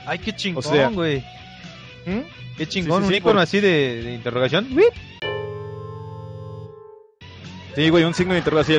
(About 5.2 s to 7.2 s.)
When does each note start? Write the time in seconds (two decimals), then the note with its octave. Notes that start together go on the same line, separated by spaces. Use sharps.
5.22 F#2 A2 D#3 G#4 A4 C5 D5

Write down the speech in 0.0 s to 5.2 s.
Ay, qué chingón, O sea- güey. ¿Mm? Qué chingón, Sí, sí, un sí, icono por- así de, de interrogación.